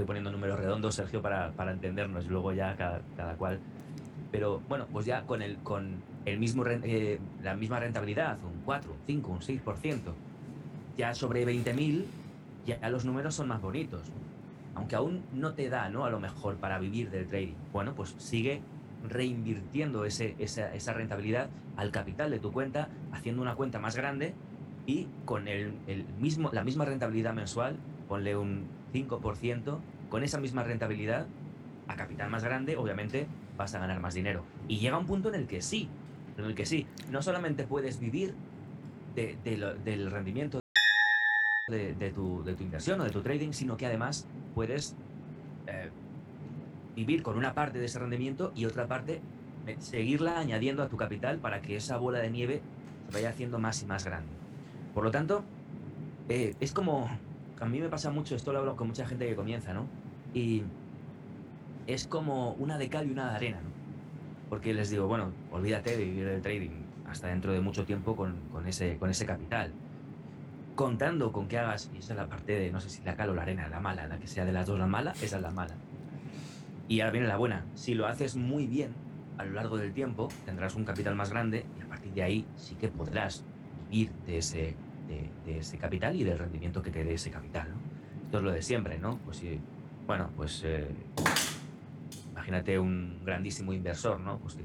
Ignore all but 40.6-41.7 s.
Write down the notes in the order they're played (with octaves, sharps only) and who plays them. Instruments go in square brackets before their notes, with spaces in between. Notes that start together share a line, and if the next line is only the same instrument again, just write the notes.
[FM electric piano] G#5 A6 A#6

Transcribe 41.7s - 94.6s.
de, tu, inversión o de tu trading, sino que además puedes eh, vivir con una parte de ese rendimiento y otra parte seguirla añadiendo a tu capital para que esa bola de nieve se vaya haciendo más y más grande. Por lo tanto, eh, es como a mí me pasa mucho, esto lo hablo con mucha gente que comienza, ¿no? Y es como una de cal y una de arena, ¿no? Porque les digo, bueno, olvídate de vivir del trading hasta dentro de mucho tiempo con, con, ese, con ese capital. Contando con que hagas, y esa es la parte de, no sé si la cal o la arena, la mala, la que sea de las dos la mala, esa es la mala. Y ahora viene la buena. Si lo haces muy bien a lo largo del tiempo, tendrás un capital más grande y a partir de ahí sí que podrás vivir de ese, de, ese capital y del rendimiento que te dé ese capital. ¿no? Esto es lo de siempre, ¿no? Pues si, bueno, pues eh, imagínate un grandísimo inversor, ¿no? Pues que